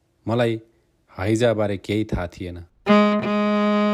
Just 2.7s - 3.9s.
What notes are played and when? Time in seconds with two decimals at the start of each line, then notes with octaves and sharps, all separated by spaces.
2.87 G#3
3.23 G#3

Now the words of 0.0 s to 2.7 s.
मलाई हैजाबारे केही थाहा थिएन